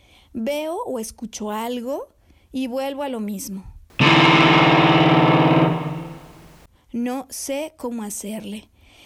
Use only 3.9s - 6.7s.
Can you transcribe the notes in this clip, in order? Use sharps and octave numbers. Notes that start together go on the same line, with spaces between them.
D3 E3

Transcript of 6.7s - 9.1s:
No sé cómo hacerle.